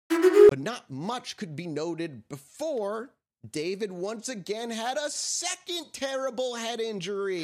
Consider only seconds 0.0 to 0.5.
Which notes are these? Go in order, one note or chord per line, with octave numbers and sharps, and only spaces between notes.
E4
F#4
G#4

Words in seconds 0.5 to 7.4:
But not much could be noted before David once again had a second terrible head injury.